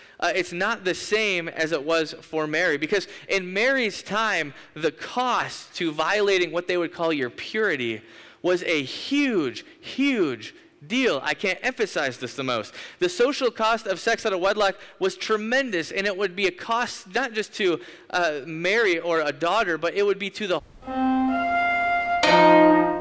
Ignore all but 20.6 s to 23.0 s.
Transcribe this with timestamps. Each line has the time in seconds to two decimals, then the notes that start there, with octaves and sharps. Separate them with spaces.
20.85 C4
21.31 F5
22.23 F3 D#4